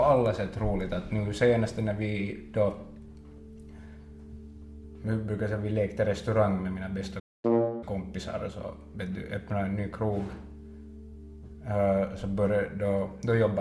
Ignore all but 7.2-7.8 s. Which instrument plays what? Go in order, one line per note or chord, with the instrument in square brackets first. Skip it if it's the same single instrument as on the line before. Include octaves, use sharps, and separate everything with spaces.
[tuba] A#2